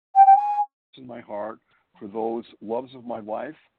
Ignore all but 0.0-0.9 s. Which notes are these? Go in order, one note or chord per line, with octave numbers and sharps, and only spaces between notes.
G5
G5
G#5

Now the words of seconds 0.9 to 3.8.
in my heart for those loves of my life